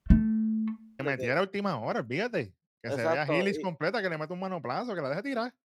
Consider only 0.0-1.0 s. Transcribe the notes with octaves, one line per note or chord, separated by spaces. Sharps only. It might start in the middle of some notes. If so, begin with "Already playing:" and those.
A3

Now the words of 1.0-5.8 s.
Que, metiera a última hora, fíjate. Que se vea exacto, y, completa, que le meta un manoplazo, que la deje tirar.